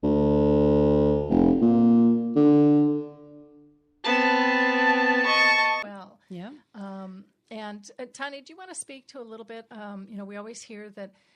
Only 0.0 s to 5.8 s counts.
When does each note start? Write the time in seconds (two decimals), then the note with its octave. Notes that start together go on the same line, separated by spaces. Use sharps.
0.04 D2
1.30 F1
1.62 A#2
2.36 D3
4.04 B3 C4 A5
5.26 D#5 C#6